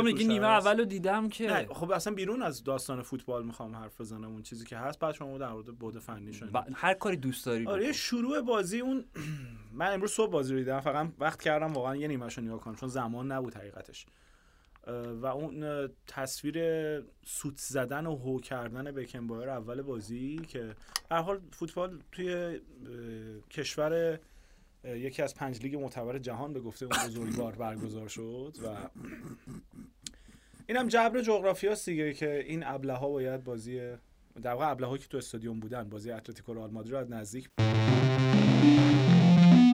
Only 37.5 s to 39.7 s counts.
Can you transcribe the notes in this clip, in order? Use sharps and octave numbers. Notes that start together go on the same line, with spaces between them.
A2
A2
C3
C3
C3
G#3
C3
D4
C3
C3
F3
F3
F3
B3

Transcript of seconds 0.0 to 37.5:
میگی نیمه هست. اول رو دیدم که نه خب اصلا بیرون از داستان فوتبال می‌خوام حرف بزنم اون چیزی که هست. بعد شما در مورد بود فنی و هر کاری دوست داری آره. شروع بازی اون من امروز صبح بازی رو دیدم فقط وقت کردم واقعا یه نیمه‌شو نگاه کنم چون زمان نبود حقیقتش. و اون تصویر سوت زدن و هو کردن بکنبایر اول بازی که هر حال فوتبال توی کشور یکی از پنج لیگ معتبر جهان به گفته اون بزرگوار برگزار شد و اینم جبر جغرافیاست دیگه که این ابله ها باید بازی در واقع ابله که تو استادیوم بودن بازی اتلتیکو رئال مادرید رو از نزدیک